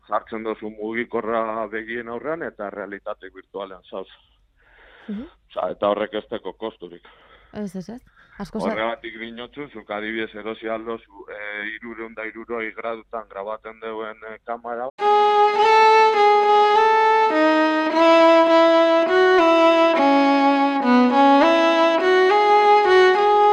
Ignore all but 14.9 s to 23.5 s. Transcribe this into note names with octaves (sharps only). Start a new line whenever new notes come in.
G#4
A4
G#4
G#4
A4
D#4
E4
E4
F#4
E4
C#4
B3
C#4
E4
F#4
G#4
F#4
G#4